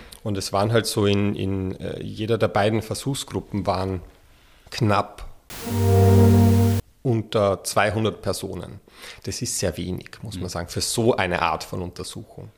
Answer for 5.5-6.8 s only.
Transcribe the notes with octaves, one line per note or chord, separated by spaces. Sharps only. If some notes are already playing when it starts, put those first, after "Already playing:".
G2 A#3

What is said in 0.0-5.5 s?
Und es waren halt so in, in äh, jeder der beiden Versuchsgruppen waren knapp